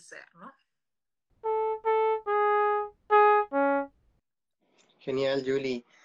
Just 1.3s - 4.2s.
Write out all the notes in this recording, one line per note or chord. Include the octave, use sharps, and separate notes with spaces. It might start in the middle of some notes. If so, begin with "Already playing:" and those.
A4
A4
G#4
G#4
C#4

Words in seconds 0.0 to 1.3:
ser, ¿no?